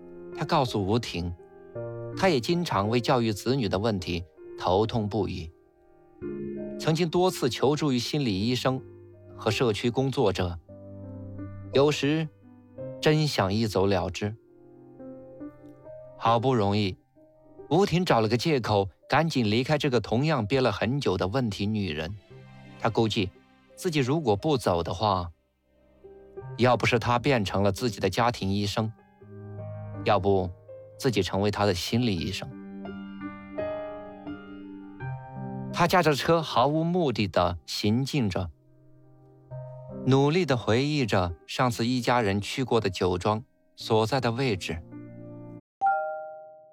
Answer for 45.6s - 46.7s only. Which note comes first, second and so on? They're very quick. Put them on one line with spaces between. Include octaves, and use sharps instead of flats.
G5 F6 D#5